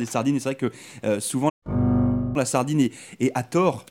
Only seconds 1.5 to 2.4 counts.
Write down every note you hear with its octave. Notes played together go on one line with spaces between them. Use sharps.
G1 B2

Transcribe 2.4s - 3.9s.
la sardine est, est à tort